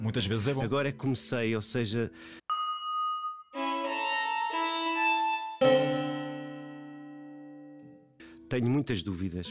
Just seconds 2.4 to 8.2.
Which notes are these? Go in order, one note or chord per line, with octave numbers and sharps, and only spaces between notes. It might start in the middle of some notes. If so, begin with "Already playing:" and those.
D#6
C#4 E4
A4 A#5
E4
A5
D3 C4